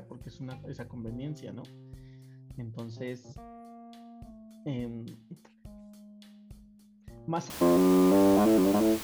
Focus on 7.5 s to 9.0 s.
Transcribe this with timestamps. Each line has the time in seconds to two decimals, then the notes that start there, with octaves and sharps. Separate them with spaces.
7.60 F2
7.77 F#2
8.11 G2
8.37 G#2
8.46 A2
8.58 F#2
8.65 G2
8.73 G#2
8.80 A2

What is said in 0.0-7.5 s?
porque es una esa conveniencia, ¿no? Entonces, em, más